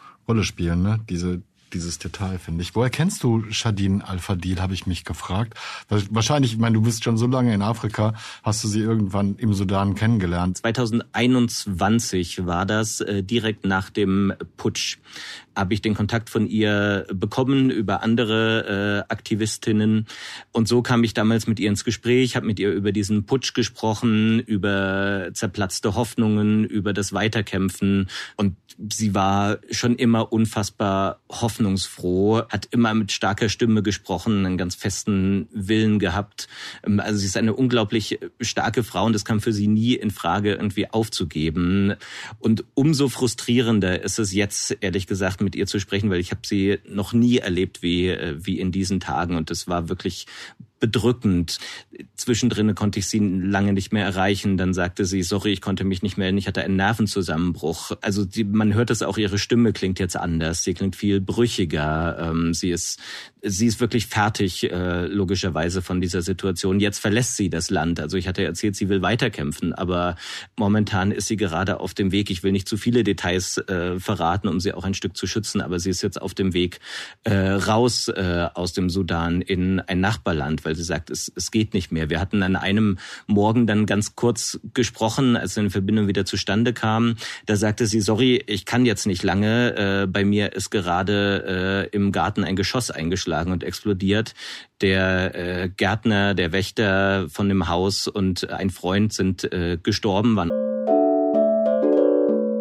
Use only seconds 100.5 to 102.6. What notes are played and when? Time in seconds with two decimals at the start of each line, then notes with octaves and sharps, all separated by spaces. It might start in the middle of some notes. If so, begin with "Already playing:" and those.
Already playing: A3 C5 D5
100.87 D4 F#4 A4 E5 F#5
101.34 A3 D5 E5
101.66 C5 D5
101.82 D4 F#4 A4
101.93 D5
101.97 B4 C#5
102.29 A3